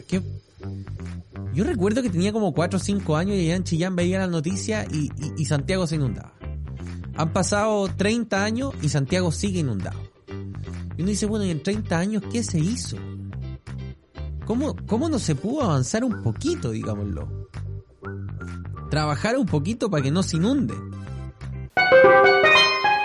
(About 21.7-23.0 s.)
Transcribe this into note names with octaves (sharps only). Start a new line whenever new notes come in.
F#5
C5
G4
F#5
D#5
C6
G#5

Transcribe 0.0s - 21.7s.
Que yo recuerdo que tenía como 4 o 5 años y allá en Chillán veía la noticia y, y, y Santiago se inundaba. Han pasado 30 años y Santiago sigue inundado. Y uno dice, bueno, ¿y en 30 años qué se hizo? ¿Cómo, cómo no se pudo avanzar un poquito, digámoslo? Trabajar un poquito para que no se inunde.